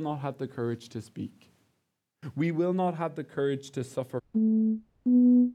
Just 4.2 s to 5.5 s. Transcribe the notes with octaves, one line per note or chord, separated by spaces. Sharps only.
A3
B3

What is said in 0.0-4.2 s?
not have the courage to speak. We will not have the courage to suffer